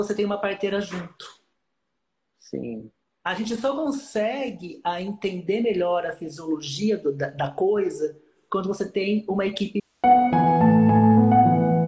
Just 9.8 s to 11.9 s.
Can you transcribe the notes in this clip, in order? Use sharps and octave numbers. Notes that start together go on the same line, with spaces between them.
B3 F#5
E3 G#5
A2 A5
A2 G#5
B3
F#5
E3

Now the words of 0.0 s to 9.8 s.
você tem uma parteira junto. Sim. A gente só consegue a entender melhor a fisiologia do, da, da, coisa quando você tem uma equipe